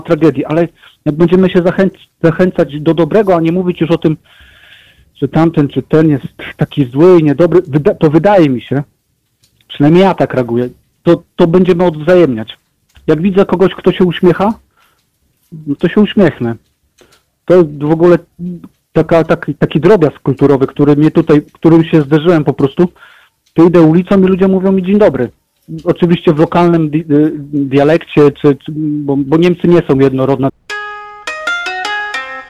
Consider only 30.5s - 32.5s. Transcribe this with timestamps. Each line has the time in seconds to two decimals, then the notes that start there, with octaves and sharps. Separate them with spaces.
30.70 G#4
31.27 D#5
31.47 F5
31.66 F#4
31.85 G#4
32.14 C4